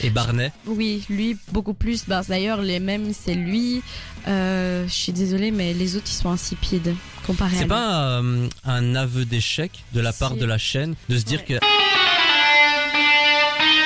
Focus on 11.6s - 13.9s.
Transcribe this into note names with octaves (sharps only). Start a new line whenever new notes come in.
G#4
G4
F#4
F4
E4
D4
D4
D#4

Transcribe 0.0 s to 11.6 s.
Et Barney Oui, lui beaucoup plus. D'ailleurs, les mêmes, c'est lui. Euh, je suis désolée, mais les autres, ils sont insipides comparé à C'est pas euh, un aveu d'échec de la part de la chaîne de se dire Ouais.